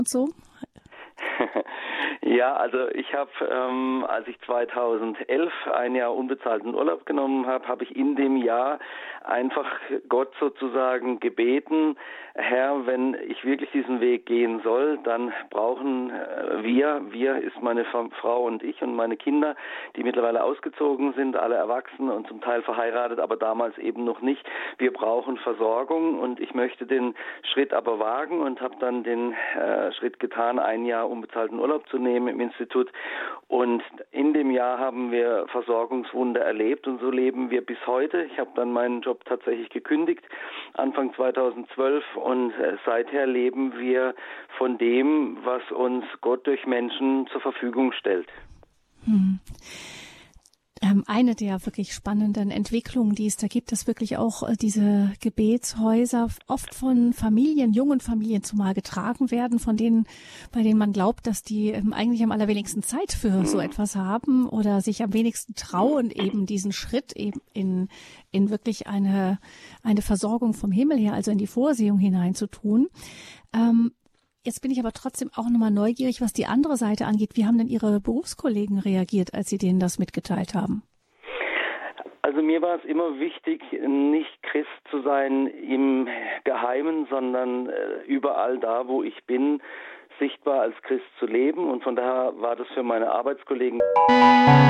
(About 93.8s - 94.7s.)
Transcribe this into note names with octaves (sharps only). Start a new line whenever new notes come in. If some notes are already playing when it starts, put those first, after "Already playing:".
Already playing: B4 D5
G#5 B5
B3
G#5 B5
C#3 F#5 A5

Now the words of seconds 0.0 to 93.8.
und so. Ja, also ich habe, ähm, als ich 2011 ein Jahr unbezahlten Urlaub genommen habe, habe ich in dem Jahr einfach Gott sozusagen gebeten, Herr, wenn ich wirklich diesen Weg gehen soll, dann brauchen äh, wir, wir ist meine Frau und ich und meine Kinder, die mittlerweile ausgezogen sind, alle erwachsen und zum Teil verheiratet, aber damals eben noch nicht. Wir brauchen Versorgung und ich möchte den Schritt aber wagen und habe dann den äh, Schritt getan, ein Jahr unbezahlten Urlaub zu nehmen im Institut. Und in dem Jahr haben wir Versorgungswunder erlebt und so leben wir bis heute. Ich habe dann meinen Job tatsächlich gekündigt, Anfang 2012 und äh, seither leben wir von dem, was uns Gott durch Menschen zur Verfügung stellt. Hm. Ähm, eine der wirklich spannenden Entwicklungen, die es da gibt, ist wirklich auch äh, diese Gebetshäuser oft von Familien, jungen Familien zumal getragen werden, von denen, bei denen man glaubt, dass die ähm, eigentlich am allerwenigsten Zeit für so etwas haben oder sich am wenigsten trauen, eben diesen Schritt eben in, in wirklich eine, eine Versorgung vom Himmel her, also in die Vorsehung hinein zu tun. Ähm, Jetzt bin ich aber trotzdem auch nochmal neugierig, was die andere Seite angeht. Wie haben denn Ihre Berufskollegen reagiert, als Sie denen das mitgeteilt haben? Also mir war es immer wichtig, nicht Christ zu sein im Geheimen, sondern äh, überall da, wo ich bin, sichtbar als Christ zu leben. Und von daher war das für meine Arbeitskollegen